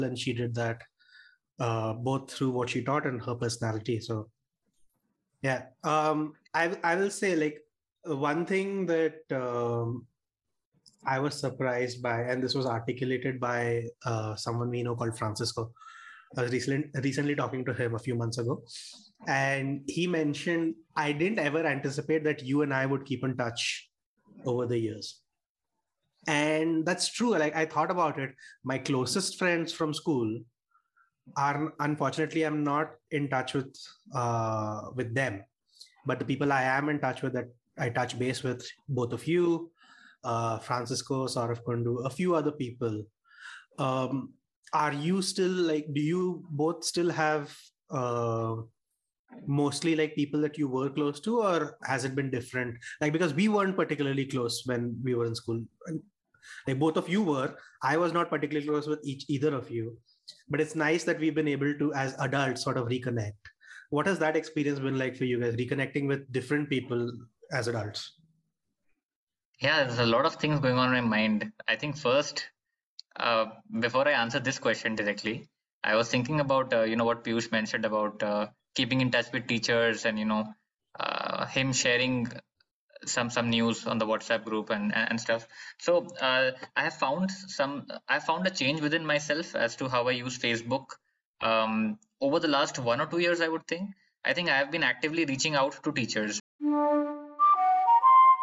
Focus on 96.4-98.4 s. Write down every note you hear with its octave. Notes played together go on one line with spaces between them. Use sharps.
D4
D6
F#5
A#5
C6